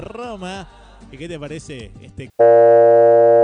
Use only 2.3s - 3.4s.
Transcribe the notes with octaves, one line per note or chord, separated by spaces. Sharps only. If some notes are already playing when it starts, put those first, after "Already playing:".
A#2